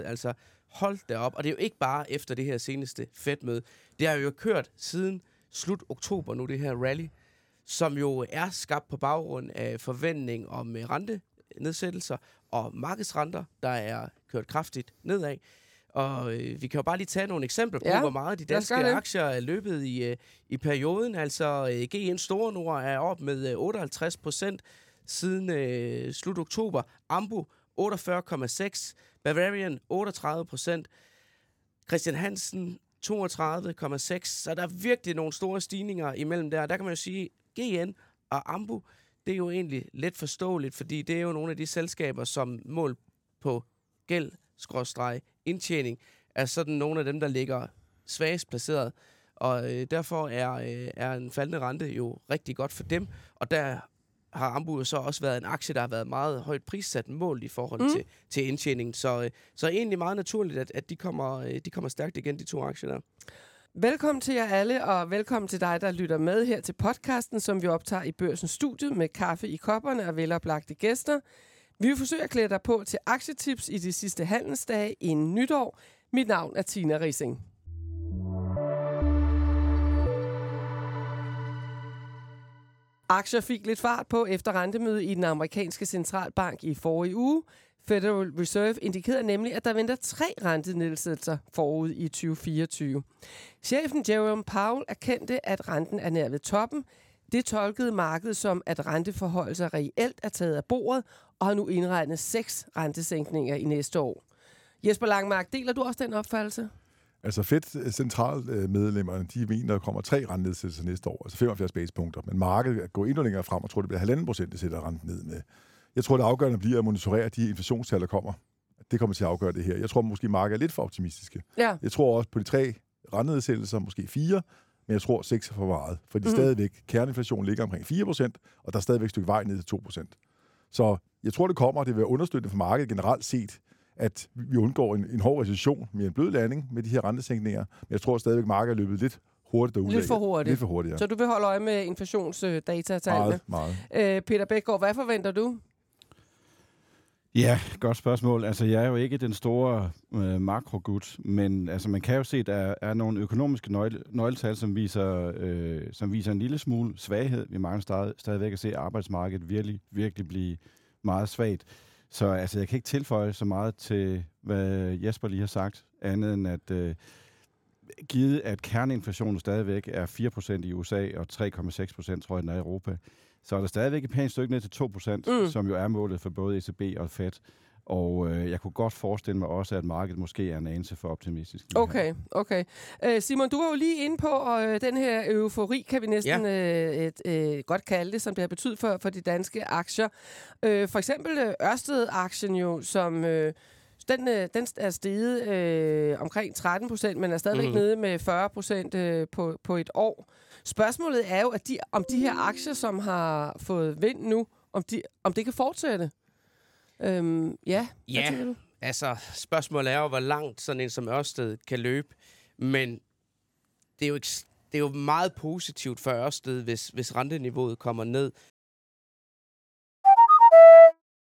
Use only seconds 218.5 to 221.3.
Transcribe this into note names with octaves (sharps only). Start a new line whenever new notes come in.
G5
A#5
D#6
A#5
E5